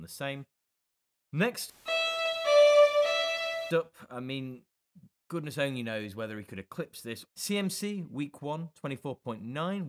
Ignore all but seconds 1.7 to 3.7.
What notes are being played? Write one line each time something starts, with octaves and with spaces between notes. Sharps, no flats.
E5
D5
E5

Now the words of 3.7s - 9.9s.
up, I mean, goodness only knows whether he could eclipse this. CMC, week one, 24.9,